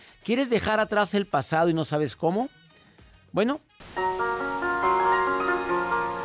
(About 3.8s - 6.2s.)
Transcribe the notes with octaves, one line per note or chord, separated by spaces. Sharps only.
F#3 A#5
A#3
C#4
F4
F#3 C6
A#3 G#5
A#5
C#4
D#6
F4
F3
A#3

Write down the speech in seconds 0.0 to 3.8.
¿Quieres dejar atrás el pasado y no sabes cómo? Bueno,